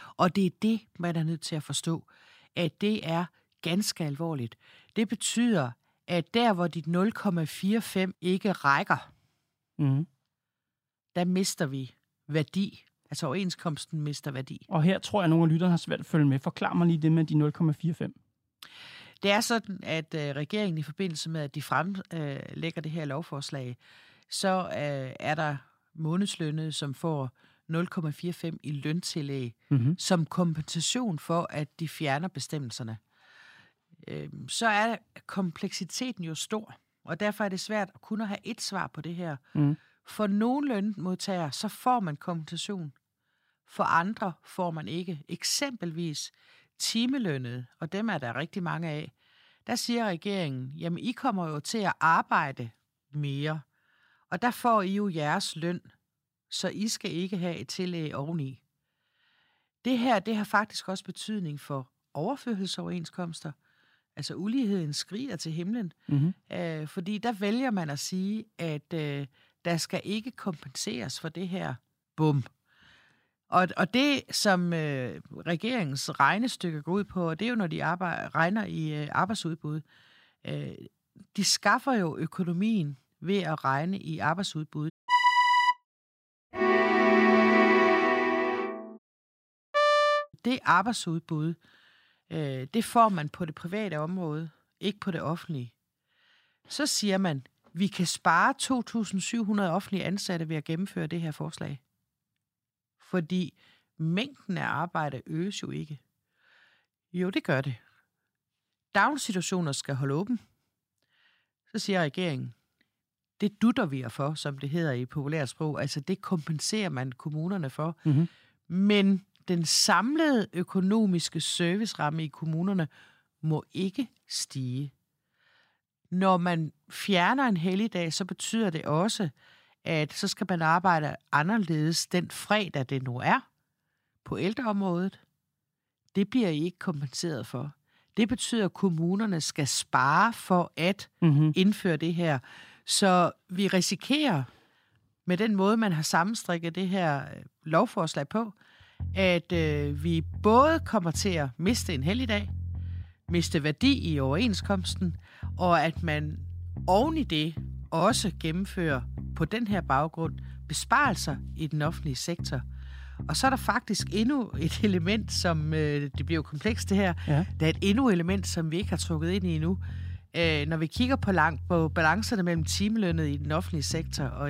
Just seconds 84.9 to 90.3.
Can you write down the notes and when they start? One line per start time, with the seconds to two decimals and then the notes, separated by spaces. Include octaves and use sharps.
85.09 B5
86.56 A3 B3 E4 F#4 G4
89.75 D5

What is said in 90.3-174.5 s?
Det arbejdsudbud, øh, det får man på det private område, ikke på det offentlige. Så siger man, vi kan spare 2.700 offentlige ansatte ved at gennemføre det her forslag. Fordi mængden af arbejde øges jo ikke. Jo, det gør det. Daginstitutioner skal holde åben. Så siger regeringen, det dutter vi jer for, som det hedder i populært sprog. Altså det kompenserer man kommunerne for. Mm-hmm. Men den samlede økonomiske serviceramme i kommunerne må ikke stige. Når man fjerner en helligdag, så betyder det også, at så skal man arbejde anderledes den fredag, det nu er, på ældreområdet. Det bliver I ikke kompenseret for. Det betyder, at kommunerne skal spare for at Mm-hmm. indføre det her. Så vi risikerer med den måde, man har sammenstrikket det her øh, lovforslag på, at øh, vi både kommer til at miste en helligdag, miste værdi i overenskomsten, og at man oven i det også gennemfører på den her baggrund besparelser i den offentlige sektor. Og så er der faktisk endnu et element, som, øh, det bliver jo komplekst det her, Ja. der er et endnu element, som vi ikke har trukket ind i endnu. Øh, når vi kigger på, lang, på balancerne mellem timelønnet i den offentlige sektor og